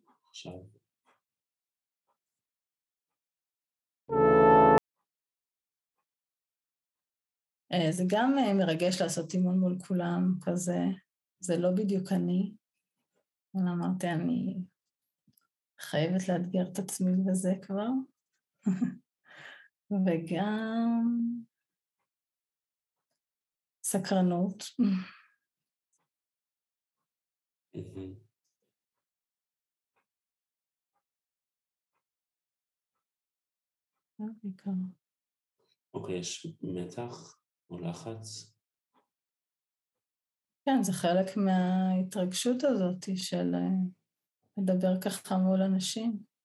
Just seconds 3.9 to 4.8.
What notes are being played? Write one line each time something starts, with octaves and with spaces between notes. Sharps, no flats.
D2 C#3 E3 A4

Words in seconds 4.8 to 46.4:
זה גם אה, מרגש לעשות אימון מול כולם, כזה, זה לא בדיוק אני. אבל אמרתי, אני חייבת לאתגר את עצמי בזה כבר. וגם סקרנות. אוקיי, יש מתח או לחץ? כן, זה חלק מההתרגשות הזאת של אה, לדבר ככה מול אנשים.